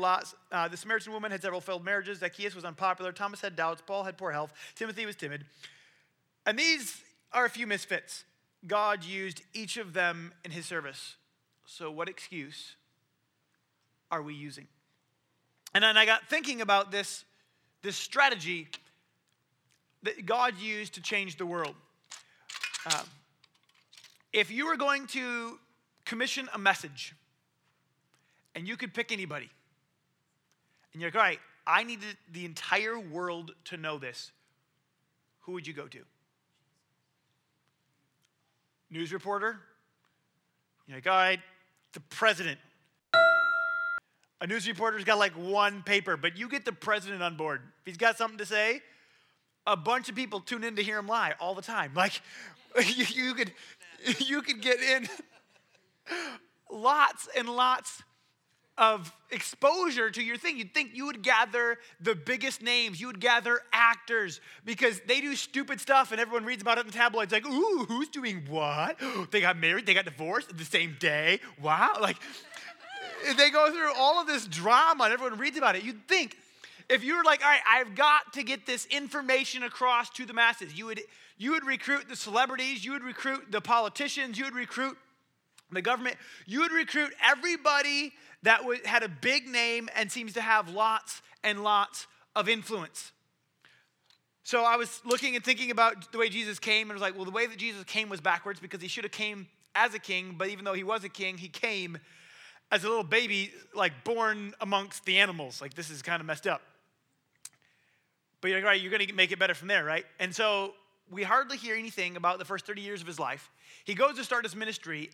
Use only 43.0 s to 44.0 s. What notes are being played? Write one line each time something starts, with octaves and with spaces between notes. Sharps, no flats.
E5 F6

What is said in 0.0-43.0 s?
lot, uh, the Samaritan woman had several failed marriages, Zacchaeus was unpopular, Thomas had doubts, Paul had poor health, Timothy was timid. And these are a few misfits. God used each of them in his service. So, what excuse are we using? And then I got thinking about this, this strategy that God used to change the world. Um, if you were going to commission a message and you could pick anybody, and you're like, all right, I needed the entire world to know this, who would you go to? News reporter. You're like, all right, the president.